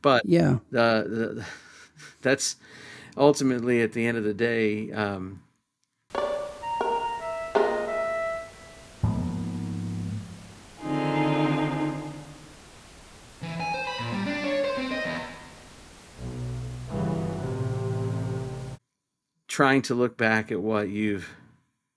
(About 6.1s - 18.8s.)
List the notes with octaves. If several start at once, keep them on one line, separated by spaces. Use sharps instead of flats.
C#5 D5
A#5
A#4
E5
G#3 A#3 F4 D#5
E5
G#2 F3 A#3 B3
D3 D#3 C4 D#4 F4 G#4
E3
G#5
C5
B5
A#2
G3
D4
C#5
C5
C4
D#5
E2
B1
G1 C#3 E3 F#3
A1 C3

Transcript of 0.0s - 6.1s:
But yeah, the, the that's ultimately at the end of the day, um,